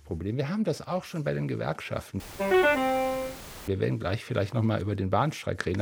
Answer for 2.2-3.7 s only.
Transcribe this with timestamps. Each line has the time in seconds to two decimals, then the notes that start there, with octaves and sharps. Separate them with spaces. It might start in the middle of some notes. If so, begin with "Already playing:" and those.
2.40 G3
2.51 F#4
2.63 D4
2.75 C4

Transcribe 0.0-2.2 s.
Problem. Wir haben das auch schon bei den Gewerkschaften.